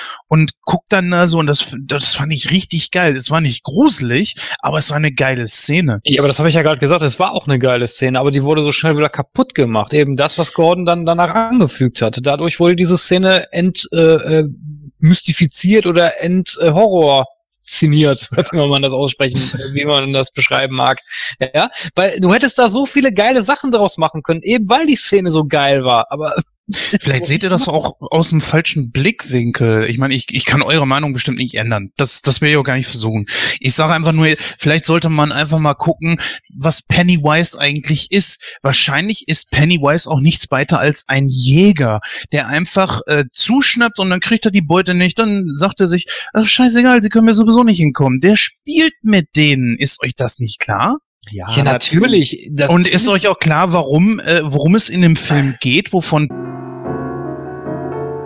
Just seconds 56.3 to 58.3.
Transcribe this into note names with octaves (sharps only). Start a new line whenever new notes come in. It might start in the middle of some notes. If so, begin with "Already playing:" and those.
Already playing: C2 C3 F3 F#4
F4
D#2 C#3 A3 C4 F#4
F4
D#4
F#4
F2 C#3 A3 D#4
F4
F#4
A4